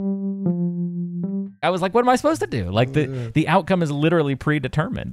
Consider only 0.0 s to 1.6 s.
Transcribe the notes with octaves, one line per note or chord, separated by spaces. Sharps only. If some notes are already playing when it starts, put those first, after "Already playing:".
Already playing: G3
F3
G3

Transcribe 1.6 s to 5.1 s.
I was like, what am I supposed to do? Like the, the outcome is literally predetermined.